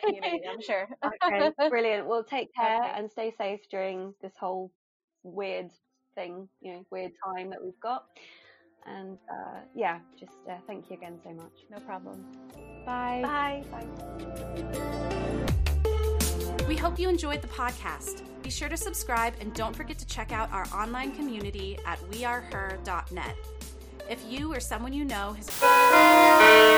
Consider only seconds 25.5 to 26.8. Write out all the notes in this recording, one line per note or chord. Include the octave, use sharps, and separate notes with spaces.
C#4 B4
D#4 F4
A3